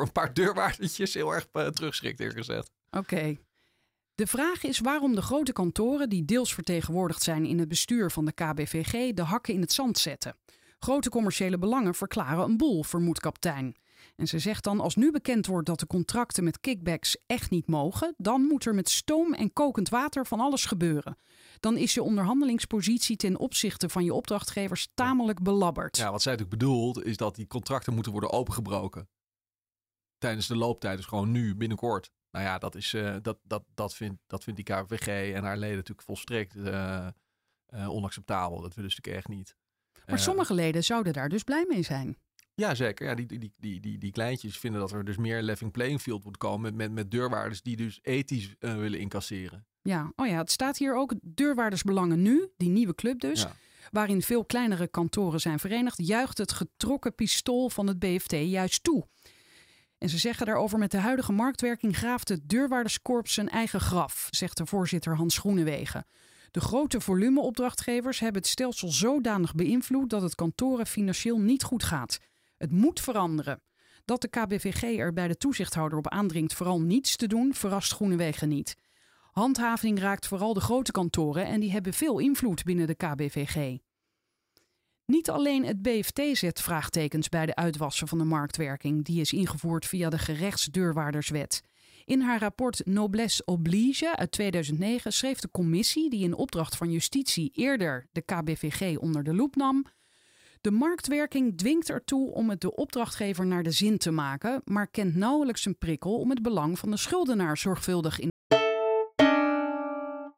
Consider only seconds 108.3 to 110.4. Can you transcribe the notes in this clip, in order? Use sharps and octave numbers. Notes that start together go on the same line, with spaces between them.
A4 E5
C#4 D4 D#5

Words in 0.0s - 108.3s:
een paar deurwaardertjes heel erg uh, terugschrikt, gezegd. Oké. De vraag is waarom de grote kantoren, die deels vertegenwoordigd zijn in het bestuur van de KBVG, de hakken in het zand zetten. Grote commerciële belangen verklaren een boel, vermoedt kaptein. En ze zegt dan: als nu bekend wordt dat de contracten met kickbacks echt niet mogen, dan moet er met stoom en kokend water van alles gebeuren. Dan is je onderhandelingspositie ten opzichte van je opdrachtgevers tamelijk belabberd. Ja, wat zij natuurlijk bedoelt, is dat die contracten moeten worden opengebroken. Tijdens de looptijd, dus gewoon nu, binnenkort. Nou ja, dat, is, uh, dat, dat, dat, vindt, dat vindt die KVG en haar leden natuurlijk volstrekt uh, uh, onacceptabel. Dat willen ze natuurlijk echt niet. Maar Eh, sommige leden zouden daar dus blij mee zijn. Ja, zeker. Ja, die, die, die, die, die kleintjes vinden dat er dus meer leveling playing field moet komen met, met, met deurwaarders die dus ethisch eh, willen incasseren. Ja, oh ja, het staat hier ook deurwaardersbelangen nu, die nieuwe club dus, Ja. waarin veel kleinere kantoren zijn verenigd, juicht het getrokken pistool van het BFT juist toe. En ze zeggen daarover met de huidige marktwerking graaft het deurwaarderskorps zijn eigen graf, zegt de voorzitter Hans Groenewegen. De grote volumeopdrachtgevers hebben het stelsel zodanig beïnvloed dat het kantoren financieel niet goed gaat. Het moet veranderen. Dat de KBVG er bij de toezichthouder op aandringt vooral niets te doen, verrast Groenewegen niet. Handhaving raakt vooral de grote kantoren en die hebben veel invloed binnen de KBVG. Niet alleen het BFT zet vraagtekens bij de uitwassen van de marktwerking, die is ingevoerd via de gerechtsdeurwaarderswet. In haar rapport Noblesse Oblige uit 2009 schreef de commissie, die in opdracht van justitie eerder de KBVG onder de loep nam, de marktwerking dwingt ertoe om het de opdrachtgever naar de zin te maken, maar kent nauwelijks een prikkel om het belang van de schuldenaar zorgvuldig in